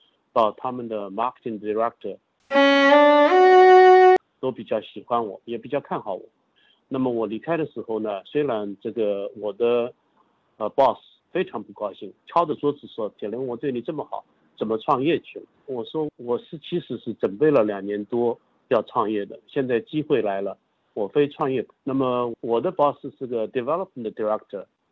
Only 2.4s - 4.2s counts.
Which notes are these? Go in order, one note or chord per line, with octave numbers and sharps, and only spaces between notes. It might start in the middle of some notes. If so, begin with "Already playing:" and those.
C#4
D4
F#4